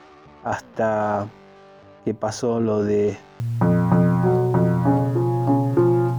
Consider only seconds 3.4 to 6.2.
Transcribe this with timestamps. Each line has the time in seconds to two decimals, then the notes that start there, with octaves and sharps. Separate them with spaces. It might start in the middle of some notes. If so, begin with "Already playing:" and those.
Already playing: A#2
3.61 F2
3.92 F2 B2
4.23 F#3
4.54 F2
4.85 C#3
5.15 F3
5.47 C#3
5.77 B2 F3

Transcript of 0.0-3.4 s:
hasta que pasó lo de